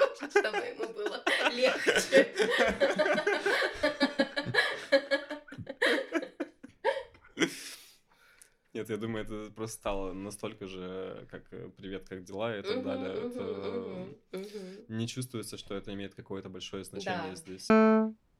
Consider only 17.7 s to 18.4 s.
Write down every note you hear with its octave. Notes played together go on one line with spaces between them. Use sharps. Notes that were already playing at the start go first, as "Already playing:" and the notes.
Already playing: A3